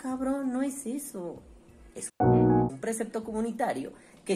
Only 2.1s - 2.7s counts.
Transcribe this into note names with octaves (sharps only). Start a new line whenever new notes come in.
B1 B2 F#3 A#3 D#4 F#5
G#5